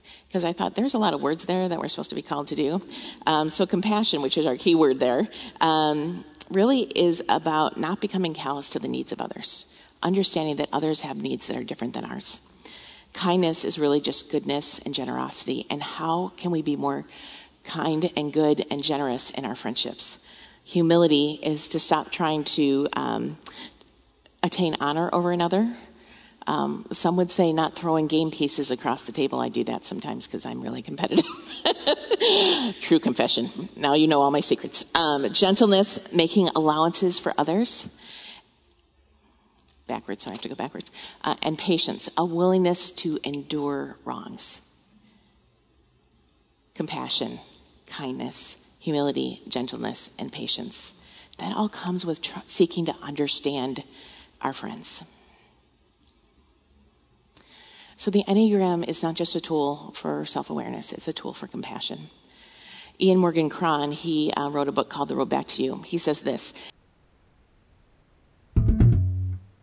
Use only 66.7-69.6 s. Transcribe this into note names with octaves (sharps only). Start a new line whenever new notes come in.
A2
A3
A#2
F#2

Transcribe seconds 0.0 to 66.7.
because I thought there's a lot of words there that we're supposed to be called to do. Um, so, compassion, which is our key word there, um, really is about not becoming callous to the needs of others, understanding that others have needs that are different than ours. Kindness is really just goodness and generosity, and how can we be more kind and good and generous in our friendships? Humility is to stop trying to um, attain honor over another. Um, some would say not throwing game pieces across the table. I do that sometimes because I'm really competitive. True confession. Now you know all my secrets. Um, gentleness, making allowances for others. Backwards, so I have to go backwards. Uh, and patience, a willingness to endure wrongs. Compassion, kindness, humility, gentleness, and patience. That all comes with tr- seeking to understand our friends. So the Enneagram is not just a tool for self awareness, it's a tool for compassion. Ian Morgan Cron, he uh, wrote a book called The Road Back to You. He says this